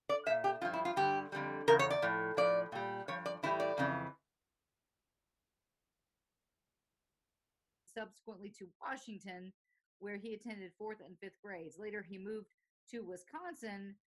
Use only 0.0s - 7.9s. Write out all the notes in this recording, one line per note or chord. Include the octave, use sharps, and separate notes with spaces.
D5
F3 E5
A#2
G4
G2 F3 F4
E4
F4
G2 D3 G3 G4
F2 D3 G3
E2 C#3 A#4
C#5
D5
A2 F3
A2 F3 D5
A#2 G3
G2 F3 C#5
D5
A2 E3 G3 E4
D5
F2 C#3 E3